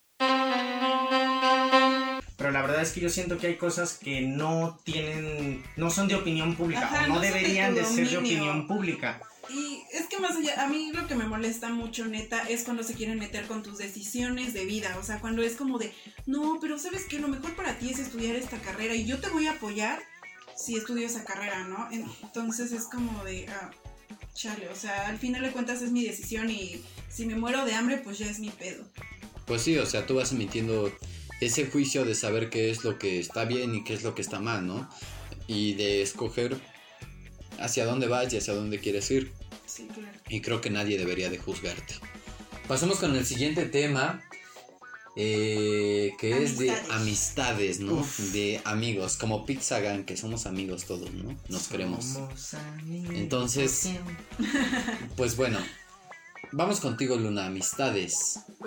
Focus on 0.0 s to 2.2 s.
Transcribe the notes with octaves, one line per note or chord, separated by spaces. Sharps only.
C4
B3
C4
C4
C4
C4